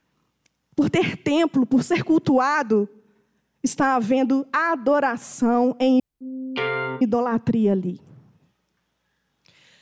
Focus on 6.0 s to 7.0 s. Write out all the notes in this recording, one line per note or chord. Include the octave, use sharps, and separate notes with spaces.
C4
C3 A4 F5 C#7 D7